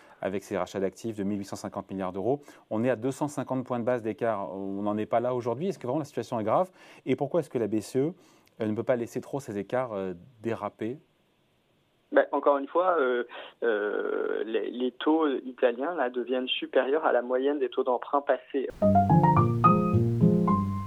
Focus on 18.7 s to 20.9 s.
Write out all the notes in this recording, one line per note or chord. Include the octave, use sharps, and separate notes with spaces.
G2 D#5
F5
D3 F3 G#5
A#5
A#2 D6
F3 G#3 D#6
A#2
F3 G#3
G2 C6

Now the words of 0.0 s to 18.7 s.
avec ses rachats d'actifs de 1850 milliards d'euros. On est à 250 points de base d'écart. On n'en est pas là aujourd'hui. Est-ce que vraiment la situation est grave? Et pourquoi est-ce que la BCE euh, ne peut pas laisser trop ces écarts euh, déraper? Ben, encore une fois, euh, les, taux italiens là deviennent supérieurs à la moyenne des taux d'emprunt passés.